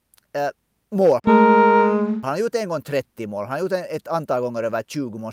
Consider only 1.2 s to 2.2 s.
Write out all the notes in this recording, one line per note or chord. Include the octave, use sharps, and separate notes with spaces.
G#3 A3 A#4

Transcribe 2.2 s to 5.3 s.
Han har gjort en gång 30 mål. Han har gjort ett antal gånger över 20 mål.